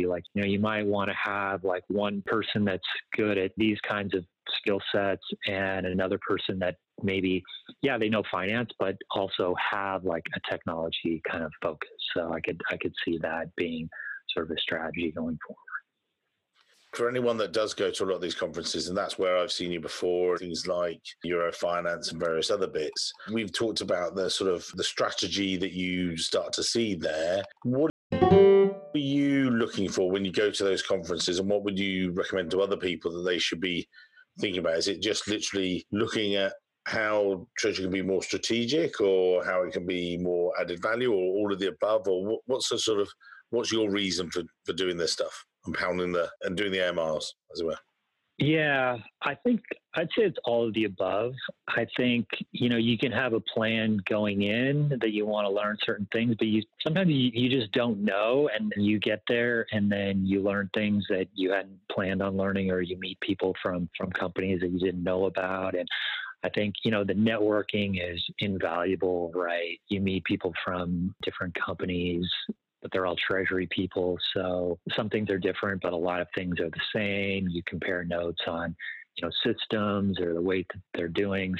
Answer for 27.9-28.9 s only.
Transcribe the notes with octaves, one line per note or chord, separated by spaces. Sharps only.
C4
F#4
G3